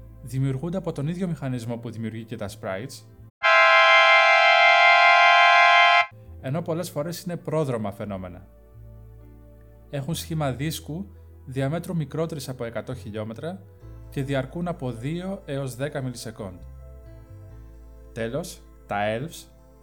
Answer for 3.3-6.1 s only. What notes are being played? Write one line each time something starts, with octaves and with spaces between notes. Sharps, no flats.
E5 F5 G5 G#5 C6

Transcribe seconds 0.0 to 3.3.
δημιουργούνται από τον ίδιο μηχανισμό που δημιουργεί και τα sprites,